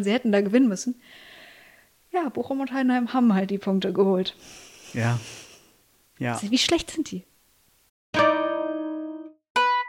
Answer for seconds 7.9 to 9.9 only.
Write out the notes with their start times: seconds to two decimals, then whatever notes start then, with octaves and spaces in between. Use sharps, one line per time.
8.14 D#4 E4 D5
9.56 B4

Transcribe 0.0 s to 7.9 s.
sie hätten da gewinnen müssen. Ja, Bochum und Heidenheim haben halt die Punkte geholt. Ja. Ja. Wie schlecht sind die?